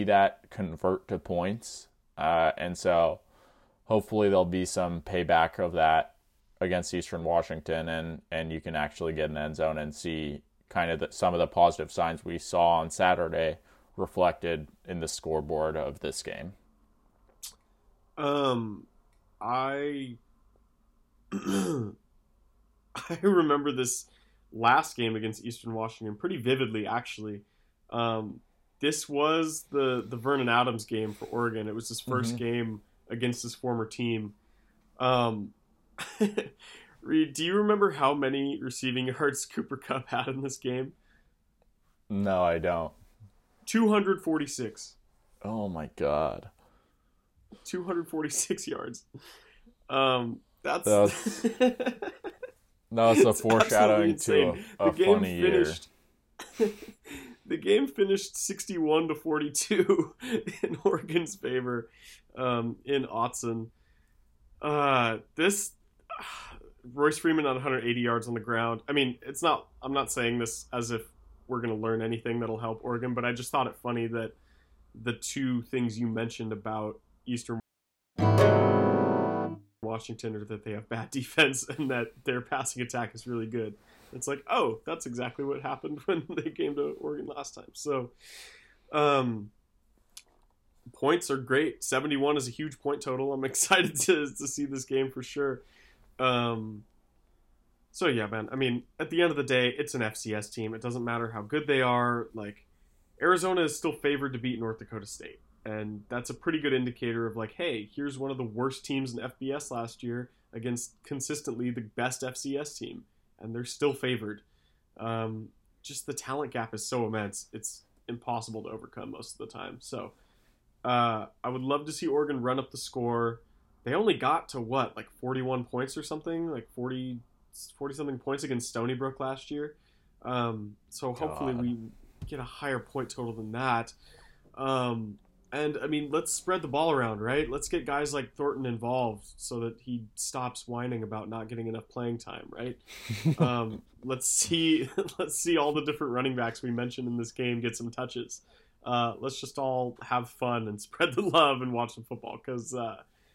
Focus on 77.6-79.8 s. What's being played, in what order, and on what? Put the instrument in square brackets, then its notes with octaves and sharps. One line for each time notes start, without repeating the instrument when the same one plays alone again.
[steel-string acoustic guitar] G#2 E3 E4 [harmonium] G3 A3 B3
[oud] C3 F#3 G#3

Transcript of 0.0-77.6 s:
that convert to points. Uh, and so hopefully there'll be some payback of that against Eastern Washington, and, and you can actually get in the end zone and see kind of the, some of the positive signs we saw on Saturday reflected in the scoreboard of this game. Um, I I remember this last game against Eastern Washington pretty vividly, actually. Um, this was the the Vernon Adams game for Oregon. It was his 1st mm-hmm. game against his former team. Um, Reed, do you remember how many receiving yards Cooper Kupp had in this game? No, I don't. 246. Oh my god. 246 yards. Um, that's that was, a foreshadowing to a, a funny finished, year. the game finished 61 to 42 in Oregon's favor um, in Autzen. Uh, this Royce Freeman on 180 yards on the ground. I mean, it's not. I'm not saying this as if we're going to learn anything that'll help Oregon, but I just thought it funny that the two things you mentioned about Eastern